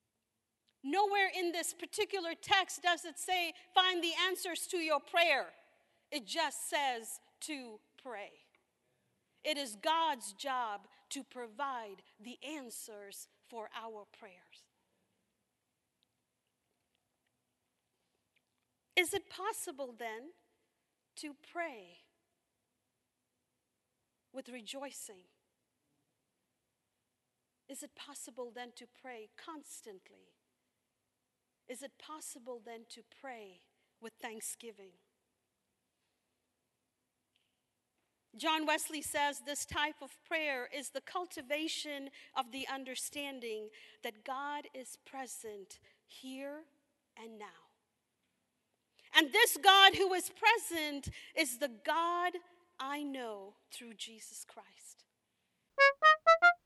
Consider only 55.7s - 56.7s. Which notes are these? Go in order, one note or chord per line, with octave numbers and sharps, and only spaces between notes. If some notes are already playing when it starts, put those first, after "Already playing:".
C#5
D#5
E5
F5